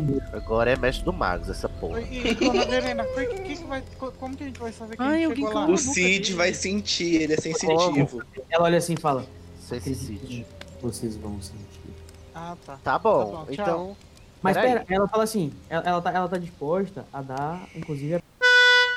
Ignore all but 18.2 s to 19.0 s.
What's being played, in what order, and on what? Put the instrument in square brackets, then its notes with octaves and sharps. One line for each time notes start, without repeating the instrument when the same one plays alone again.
[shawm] B4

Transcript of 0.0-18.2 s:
muro. Agora é mestre do Magos, essa porra. E, e, dona Verena, que, que que vai, co- como que a gente vai saber que a Ai, chegou lá? O Cid dele. vai sentir, ele é sensitivo. Ela olha assim e fala, vocês vão sentir. Ah, tá. Tá bom, Tá bom, tchau. Mas Peraí. pera, ela fala assim, ela, ela, tá, ela tá disposta a dar, inclusive, a